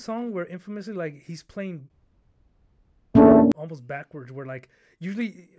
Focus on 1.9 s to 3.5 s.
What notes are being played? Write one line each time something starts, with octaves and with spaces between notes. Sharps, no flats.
E2 A3 A#3 C#4 D4